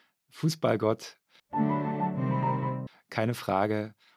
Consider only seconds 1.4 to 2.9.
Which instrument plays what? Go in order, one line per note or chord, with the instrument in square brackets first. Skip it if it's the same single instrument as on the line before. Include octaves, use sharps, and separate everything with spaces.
[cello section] D3 F#3 A3 D4 [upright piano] A5
[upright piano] B5
A5
A5
[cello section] C3 D#3 G3 C4
[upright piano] B5
A#5
B5
B5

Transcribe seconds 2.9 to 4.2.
keine Frage.